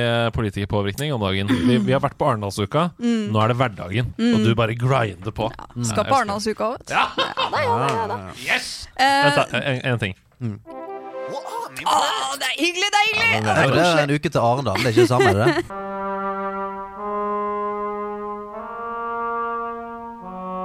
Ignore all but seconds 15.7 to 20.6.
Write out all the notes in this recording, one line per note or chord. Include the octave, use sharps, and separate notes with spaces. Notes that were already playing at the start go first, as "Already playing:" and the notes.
Already playing: G3
G#3
A3
A#3
F#3